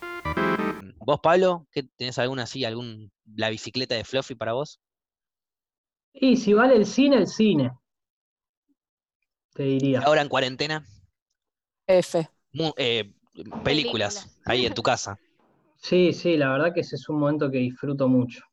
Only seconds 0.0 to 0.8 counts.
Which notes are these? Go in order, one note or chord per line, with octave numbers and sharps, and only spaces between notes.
F4
D#2 D5 B5
E3 F#3 G#3 C4 E4 G4
G3 A3 D#4